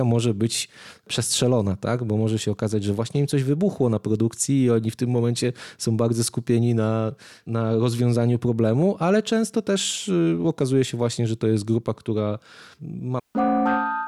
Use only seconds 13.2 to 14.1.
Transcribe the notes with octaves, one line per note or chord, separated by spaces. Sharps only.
A3 C#4 C5 F#5 D6
A5 D#6 F6 G6